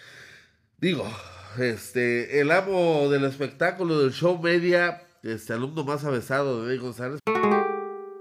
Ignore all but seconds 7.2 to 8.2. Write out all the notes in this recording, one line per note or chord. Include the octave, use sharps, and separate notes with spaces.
A3
F#4
G#3
G4